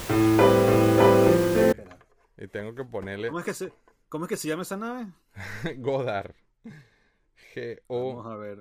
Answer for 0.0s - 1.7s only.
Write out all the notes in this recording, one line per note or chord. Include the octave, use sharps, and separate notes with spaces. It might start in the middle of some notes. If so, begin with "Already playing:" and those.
A2
G3 C4 E4 B4
A2
G3 C4 E4 B4
F3
A3 C4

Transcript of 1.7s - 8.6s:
espera. Y tengo que ponerle ¿Cómo es que se, cómo es que se llama esa nave? Goddard. Vamos a ver.